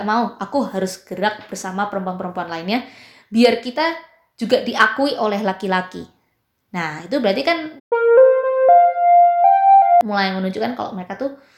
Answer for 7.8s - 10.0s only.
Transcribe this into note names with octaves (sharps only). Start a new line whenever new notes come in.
A#4
C5
C5
F5
G5
F5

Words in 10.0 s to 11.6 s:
mulai menunjukkan kalau mereka tuh